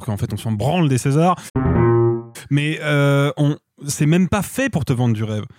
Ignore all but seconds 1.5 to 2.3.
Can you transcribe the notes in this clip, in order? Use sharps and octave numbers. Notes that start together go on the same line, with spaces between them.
C3
E2
A#2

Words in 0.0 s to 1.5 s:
qu'en fait, on s'en branle des Césars.